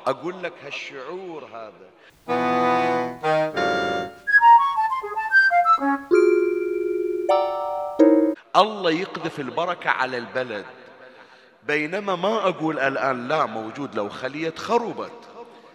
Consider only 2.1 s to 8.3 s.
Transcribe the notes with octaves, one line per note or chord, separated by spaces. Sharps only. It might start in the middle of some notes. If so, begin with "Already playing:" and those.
B2 E3 F3 B3
D#3
F#2 A2 D3 F3 G3 F5
G#6
A#5
C#6
A5
C6
G#4
A5
G6
F5
E6
C#4
F4 F#4 G#4 F6 D7
D5 F#5 G5 A#5 D6 E6
D#4 E4 A#4 C5 C#5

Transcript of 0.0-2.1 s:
أقول لك هالشعور هذا.